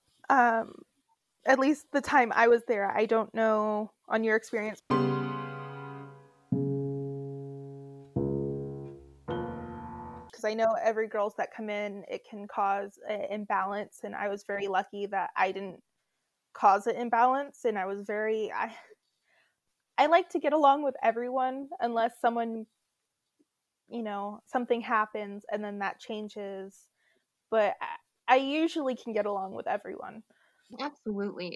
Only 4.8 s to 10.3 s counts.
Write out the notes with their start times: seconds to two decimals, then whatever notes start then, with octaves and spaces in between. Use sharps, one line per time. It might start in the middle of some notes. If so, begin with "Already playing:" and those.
4.90 C#3 G3 B3 G4 C6
6.52 C#3
8.16 C#2
9.28 F1 D#2 F3 F4 F#6 G7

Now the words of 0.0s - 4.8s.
Um at least the time I was there, I don't know on your experience